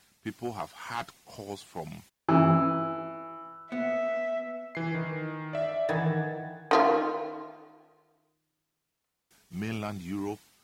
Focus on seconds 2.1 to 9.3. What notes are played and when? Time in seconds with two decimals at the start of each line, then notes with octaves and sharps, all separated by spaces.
2.29 E3
3.72 B3 E5
4.75 E3 C7
4.94 D#3
5.53 D5 E5
5.89 D#3 E3 F#5 G#6 A6
6.71 D#3 F4 E5